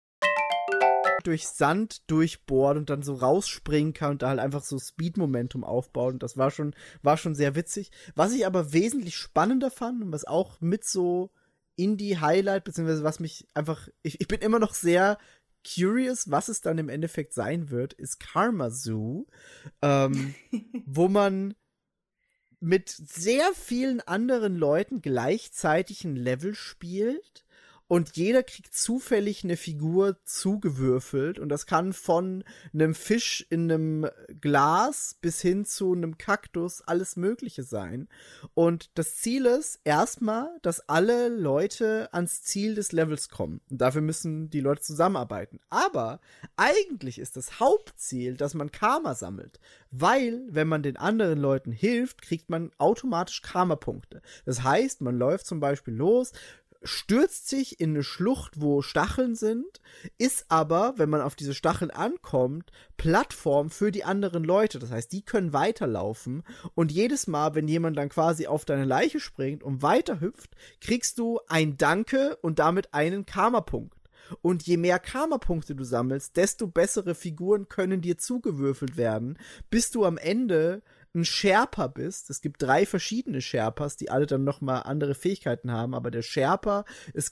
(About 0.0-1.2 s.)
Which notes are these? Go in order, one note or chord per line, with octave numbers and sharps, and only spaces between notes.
D5 C6 A#6 B6 E7 G7
A5 D7
F5 G7
G4 F#6
C5 E5 F#5 G5 A5
C#5 E6 A6 B6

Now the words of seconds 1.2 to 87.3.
durch Sand durchbohrt und dann so rausspringen kann und da halt einfach so Speed-Momentum aufbaut. Und das war schon, war schon sehr witzig. Was ich aber wesentlich spannender fand und was auch mit so Indie-Highlight, beziehungsweise was mich einfach, ich, ich bin immer noch sehr curious, was es dann im Endeffekt sein wird, ist Karma Zoo, ähm, wo man mit sehr vielen anderen Leuten gleichzeitig ein Level spielt und jeder kriegt zufällig eine Figur zugewürfelt und das kann von einem Fisch in einem Glas bis hin zu einem Kaktus alles Mögliche sein. Und das Ziel ist erstmal, dass alle Leute ans Ziel des Levels kommen. Und dafür müssen die Leute zusammenarbeiten. Aber eigentlich ist das Hauptziel, dass man Karma sammelt. Weil, wenn man den anderen Leuten hilft, kriegt man automatisch Karma-Punkte. Das heißt, man läuft zum Beispiel los, stürzt sich in eine Schlucht, wo Stacheln sind, ist aber, wenn man auf diese Stacheln ankommt, Plattform für die anderen Leute. Das heißt, die können weiterlaufen und jedes Mal, wenn jemand dann quasi auf deine Leiche springt und weiterhüpft, kriegst du ein Danke und damit einen Karma-Punkt. Und je mehr Karma-Punkte du sammelst, desto bessere Figuren können dir zugewürfelt werden, bis du am Ende ein Sherpa bist. Es gibt drei verschiedene Sherpas, die alle dann noch mal andere Fähigkeiten haben, aber der Sherpa ist